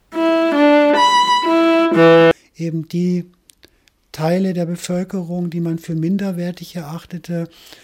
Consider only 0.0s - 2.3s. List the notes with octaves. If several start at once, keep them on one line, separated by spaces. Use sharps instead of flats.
E4
D4
B5
E4
E3